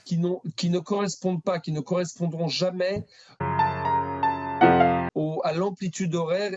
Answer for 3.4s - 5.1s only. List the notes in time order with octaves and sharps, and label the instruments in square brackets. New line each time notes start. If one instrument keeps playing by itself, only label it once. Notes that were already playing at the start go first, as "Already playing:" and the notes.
Already playing: [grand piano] F#2 C#3 F3
A5
A#5
A5
F2 C3 F3 F#5
F5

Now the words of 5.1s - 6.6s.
à l'amplitude horaire